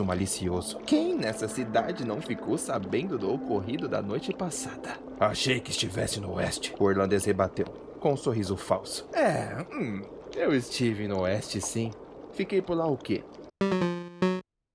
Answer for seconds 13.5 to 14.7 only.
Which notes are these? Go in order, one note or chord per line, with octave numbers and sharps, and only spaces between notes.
G3
F#3
F3
F#3